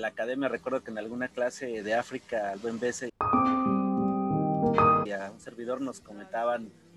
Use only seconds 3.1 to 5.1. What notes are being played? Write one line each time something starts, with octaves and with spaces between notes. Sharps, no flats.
D#6
C4 D6
G3
G3
D#3
A#3
D#6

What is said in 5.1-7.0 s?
y a un servidor nos comentaban